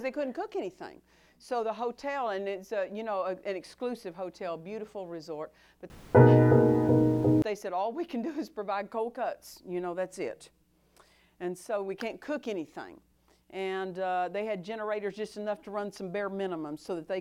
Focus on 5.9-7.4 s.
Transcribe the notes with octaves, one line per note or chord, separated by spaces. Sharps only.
B2 A#3 D#4 G#4 B4
B2 A#3 D#4 G#4 B4
B2 A#3 D#4 G#4 B4
B2 A#3 D#4 G#4 B4